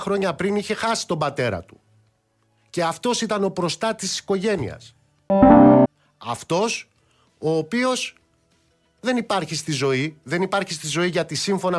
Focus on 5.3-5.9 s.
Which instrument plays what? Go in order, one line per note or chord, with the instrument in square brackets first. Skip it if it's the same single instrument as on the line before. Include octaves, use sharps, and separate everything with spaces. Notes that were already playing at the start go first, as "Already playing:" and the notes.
Already playing: [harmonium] G3
[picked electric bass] C4
[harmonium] C3 [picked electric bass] A#3 D4